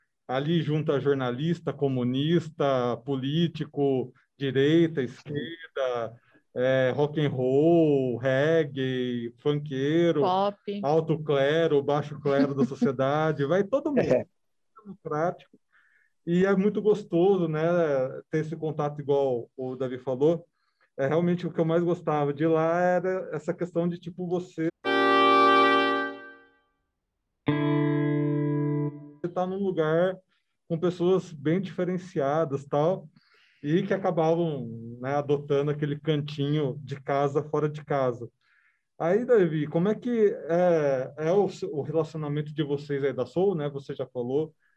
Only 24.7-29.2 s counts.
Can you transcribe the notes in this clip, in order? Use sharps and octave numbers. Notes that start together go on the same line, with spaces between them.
A#2 C#4 G4
D3 E4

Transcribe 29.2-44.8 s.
estar tá num lugar com pessoas bem diferenciadas, tal, e que acabavam né, adotando aquele cantinho de casa fora de casa. Aí, Davi, como é que é, é o, o, relacionamento de vocês aí da Soul, né? Você já falou